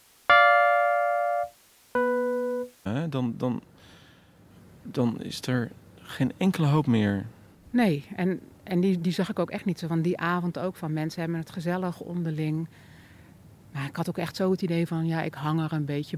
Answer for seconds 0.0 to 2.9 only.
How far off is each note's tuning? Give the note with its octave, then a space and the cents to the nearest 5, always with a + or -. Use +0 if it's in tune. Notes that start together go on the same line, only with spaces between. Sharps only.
D5 -15 F5 +0
B3 -35 B4 +5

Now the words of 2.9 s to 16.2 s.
Hè? Dan, dan, dan is er geen enkele hoop meer. Nee, en, en die, die zag ik ook echt niet zo van die avond ook. Van mensen hebben het gezellig onderling. Maar ik had ook echt zo het idee van, ja, ik hang er een beetje